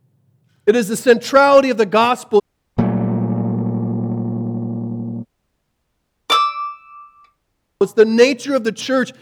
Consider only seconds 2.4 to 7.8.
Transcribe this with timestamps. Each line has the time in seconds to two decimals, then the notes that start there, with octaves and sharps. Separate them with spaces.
2.78 A#2 F#3 G3 A3
6.30 D6 E6